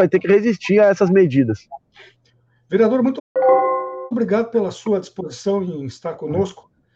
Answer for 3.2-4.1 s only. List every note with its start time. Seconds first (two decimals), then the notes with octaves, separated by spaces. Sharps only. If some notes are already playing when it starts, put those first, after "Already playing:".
3.36 C5
3.42 G5
3.49 F#4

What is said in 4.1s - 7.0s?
obrigado pela sua disposição em estar conosco